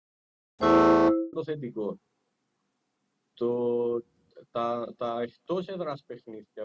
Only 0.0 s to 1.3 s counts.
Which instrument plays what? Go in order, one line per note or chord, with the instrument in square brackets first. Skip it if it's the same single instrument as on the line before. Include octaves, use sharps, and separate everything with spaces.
[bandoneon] E2 A3 [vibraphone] E4 C5